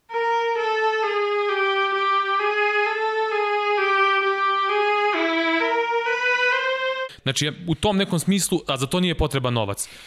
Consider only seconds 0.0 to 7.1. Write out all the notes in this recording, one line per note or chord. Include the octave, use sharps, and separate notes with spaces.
A#4
A4
G#4
G4
G4
G#4
A4
G#4
G4
G4
G#4
E4
A#4
B4
C5